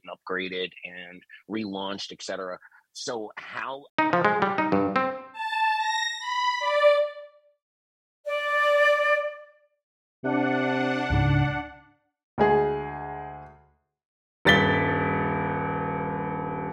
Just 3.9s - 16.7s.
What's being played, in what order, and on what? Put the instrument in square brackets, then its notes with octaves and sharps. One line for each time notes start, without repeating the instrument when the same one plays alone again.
[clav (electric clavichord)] D#4
F3
G#3
G3
D#4
G2
C4
[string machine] A5
A#6
B5
D5
[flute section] D5
[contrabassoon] C3 [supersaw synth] D4 F#5
[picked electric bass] C#2 G#2 C#3
[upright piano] D2 G#3 G#4
[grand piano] D#1 G2 A6 B6 G7